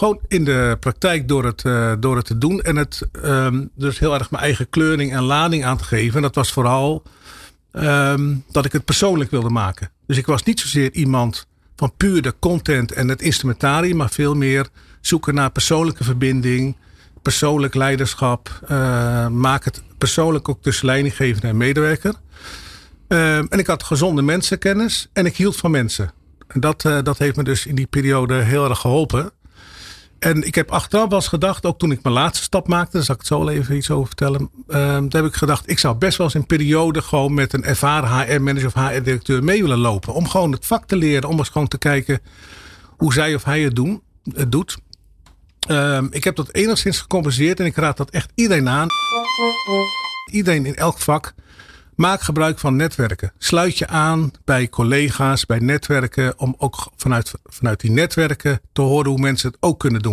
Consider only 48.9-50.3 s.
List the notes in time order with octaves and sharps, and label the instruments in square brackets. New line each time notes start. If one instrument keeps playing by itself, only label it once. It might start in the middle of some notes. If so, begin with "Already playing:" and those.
Already playing: [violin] D6
[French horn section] A#3
[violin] C6
[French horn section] A#3
[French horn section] G3 [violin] C6